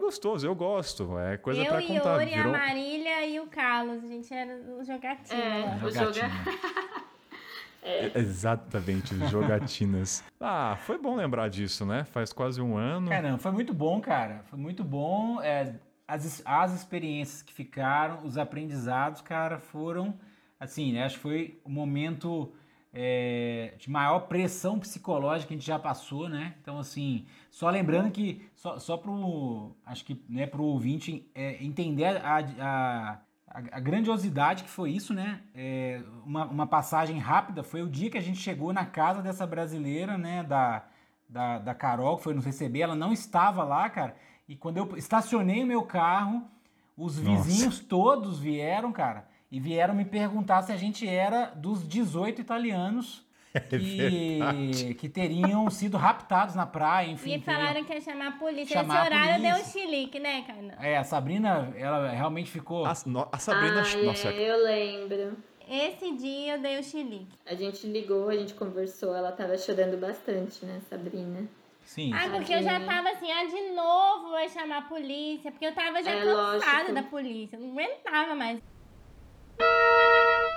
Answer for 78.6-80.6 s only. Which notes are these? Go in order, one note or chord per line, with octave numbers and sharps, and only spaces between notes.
A#4 E5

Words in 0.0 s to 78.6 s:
gostoso, eu gosto. É coisa eu pra e contar. Yuri, a Virou... Marília e o Carlos. A gente era o jogatinho. É, o Jogatinho. joga... É. Exatamente, jogatinas. ah, foi bom lembrar disso, né? Faz quase um ano. É, não, foi muito bom, cara. Foi muito bom. É, as, as experiências que ficaram, os aprendizados, cara, foram assim, né? Acho que foi o momento é, de maior pressão psicológica que a gente já passou, né? Então, assim, só lembrando que, só, só pro, acho que, né, pro ouvinte é, entender a, a, a, grandiosidade que foi isso, né? É, uma, uma passagem rápida, foi o dia que a gente chegou na casa dessa brasileira, né, da, da, da Carol, que foi nos receber, ela não estava lá, cara, e quando eu estacionei o meu carro, os vizinhos Nossa. todos vieram, cara, e vieram me perguntar se a gente era dos 18 italianos é que, que teriam sido raptados na praia, enfim. E falaram que ia chamar a polícia. Chamar Esse horário deu um chilique, né, Carna? É, a Sabrina, ela realmente ficou... A, a Sabrina... Ah, nossa, é, eu lembro. Esse dia eu dei o chilique. A gente ligou, a gente conversou, ela tava chorando bastante, né, Sabrina? Sim. Ah, porque eu já tava assim, ah, de novo vai chamar a polícia, porque eu tava já é, cansada lógico. da polícia, não aguentava mais